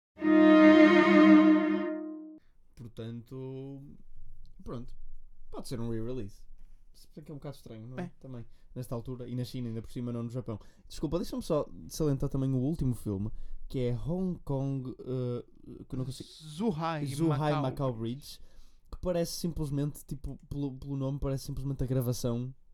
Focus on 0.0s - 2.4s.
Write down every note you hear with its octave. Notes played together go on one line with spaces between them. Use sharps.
G3 D#4 F4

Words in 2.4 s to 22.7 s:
Portanto, pronto. Pode ser um re-release. Bem que é um bocado estranho, não é? É. Também. Nesta altura. E na China, ainda por cima, não no Japão. Desculpa, deixa-me só salientar também o último filme, que é Hong Kong. uh, que não consigo. Zuhai, Zhuhai Macau. Macau Bridge. Que parece simplesmente, tipo, pelo, pelo nome, parece simplesmente a gravação